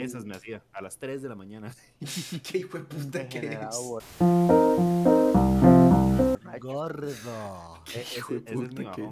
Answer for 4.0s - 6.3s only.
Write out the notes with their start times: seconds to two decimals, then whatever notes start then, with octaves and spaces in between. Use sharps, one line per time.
4.20 F3
4.49 C4 D#4 A#4
4.77 F3
5.05 C4 D#4 A#4
5.35 C2
5.62 C3 F3 C4
5.91 C2
6.19 C4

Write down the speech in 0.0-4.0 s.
Esas me hacía a las 3 de la mañana. qué hijo de puta que eres.